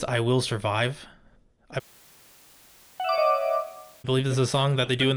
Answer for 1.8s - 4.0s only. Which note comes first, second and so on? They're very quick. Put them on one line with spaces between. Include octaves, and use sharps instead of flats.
F#5 E5 D6 C#5 D#5